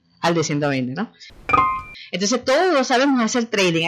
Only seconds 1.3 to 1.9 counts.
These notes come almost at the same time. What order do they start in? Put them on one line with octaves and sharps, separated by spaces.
D7 D#6 C6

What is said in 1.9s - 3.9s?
Entonces todos sabemos hacer trading.